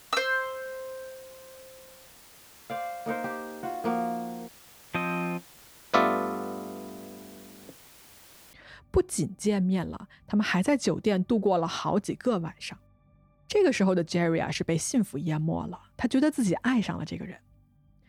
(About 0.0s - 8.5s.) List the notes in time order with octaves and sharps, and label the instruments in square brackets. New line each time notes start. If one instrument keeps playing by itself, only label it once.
[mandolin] C5 E6
[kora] C5 D5 F5
A#3 D#4 A#4 C5
G4
F4 F#4
F3 A#3 F#4
[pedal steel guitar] F3 C4 D#5
[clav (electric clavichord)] G2 A3 B3 F4 D5 E5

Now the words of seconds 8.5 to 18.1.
不仅见面了，他们还在酒店度过了好几个晚上。这个时候的 Jerry 啊是被幸福淹没了，他觉得自己爱上了这个人。